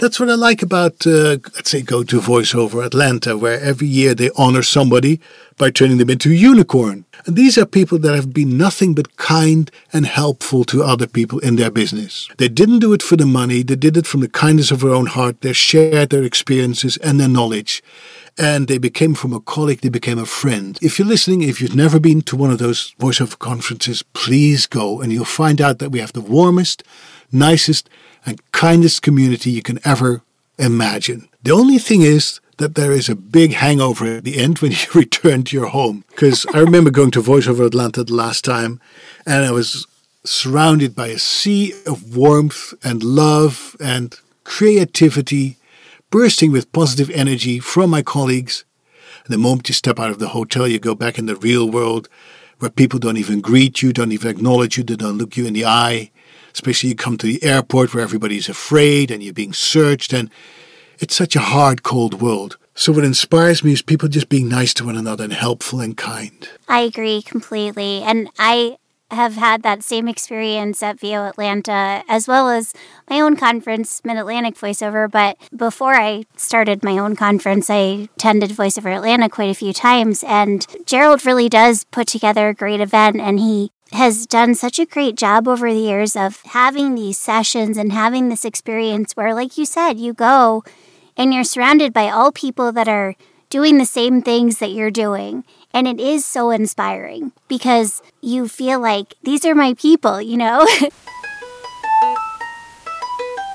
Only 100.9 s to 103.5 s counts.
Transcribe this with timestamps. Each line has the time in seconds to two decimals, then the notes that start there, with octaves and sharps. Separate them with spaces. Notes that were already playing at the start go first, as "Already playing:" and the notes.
101.07 B5
101.24 G#5
101.42 B4
101.64 B5
101.83 A5
102.02 B3
102.16 E6
102.41 A#5
102.86 E5
103.02 B5
103.19 B4
103.37 G5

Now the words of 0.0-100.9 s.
That's what I like about, uh, let's say, Go to Voiceover Atlanta, where every year they honor somebody by turning them into a unicorn. And these are people that have been nothing but kind and helpful to other people in their business. They didn't do it for the money, they did it from the kindness of their own heart. They shared their experiences and their knowledge. And they became from a colleague, they became a friend. If you're listening, if you've never been to one of those voiceover conferences, please go and you'll find out that we have the warmest, nicest, and kindest community you can ever imagine. The only thing is that there is a big hangover at the end when you return to your home. Because I remember going to VoiceOver Atlanta the last time, and I was surrounded by a sea of warmth and love and creativity, bursting with positive energy from my colleagues. And the moment you step out of the hotel, you go back in the real world where people don't even greet you, don't even acknowledge you, they don't look you in the eye especially you come to the airport where everybody's afraid and you're being searched and it's such a hard, cold world. So what inspires me is people just being nice to one another and helpful and kind. I agree completely. And I have had that same experience at VO Atlanta, as well as my own conference, Mid Atlantic Voiceover. But before I started my own conference, I attended Voiceover Atlanta quite a few times. And Gerald really does put together a great event, and he has done such a great job over the years of having these sessions and having this experience where, like you said, you go and you're surrounded by all people that are doing the same things that you're doing. And it is so inspiring because you feel like these are my people, you know,